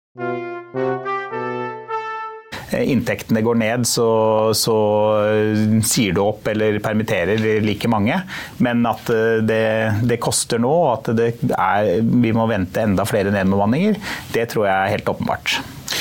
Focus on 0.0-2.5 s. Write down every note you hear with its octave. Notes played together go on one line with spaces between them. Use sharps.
B2 F4
C3 F#4
G4
B2 A4
A4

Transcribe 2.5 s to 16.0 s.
eh, inntektene går ned, så, så eh, sier du opp eller permitterer like mange. Men at det, det koster nå, og at er, vi må vente enda flere nedbemanninger, det tror jeg er helt åpenbart.